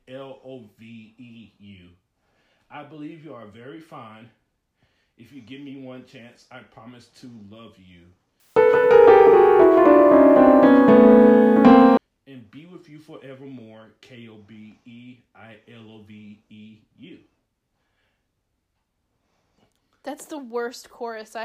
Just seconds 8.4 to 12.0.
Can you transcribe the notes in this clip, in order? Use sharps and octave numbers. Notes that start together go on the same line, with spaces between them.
A4 B4
A4 B4
B4
G#4 A#4
G4 A4
G4
F#4 G#4
E4 F#4
F4
D4 E4
C#4 D#4
C4 D4
B3 C#4
A3 B3
C#4
A#3 C4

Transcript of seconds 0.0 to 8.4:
L O V E U. I believe you are very fine. If you give me one chance, I promise to love you